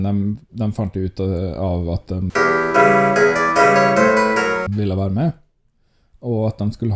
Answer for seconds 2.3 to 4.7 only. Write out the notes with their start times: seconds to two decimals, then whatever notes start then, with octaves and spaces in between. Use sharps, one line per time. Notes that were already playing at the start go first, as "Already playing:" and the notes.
2.35 E2 G4
2.75 C#3 E3 G3
3.16 E2 G#4
3.36 D5
3.56 C#3 E3 G3 D#5
3.76 C#5
3.97 A2 C5
4.17 B4
4.36 F#3 A#4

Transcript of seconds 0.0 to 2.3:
de, de fant ut av at de